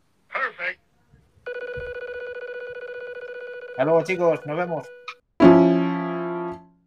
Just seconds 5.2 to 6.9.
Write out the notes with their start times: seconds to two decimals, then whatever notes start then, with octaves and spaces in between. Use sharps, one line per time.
5.40 F3 C#4 E4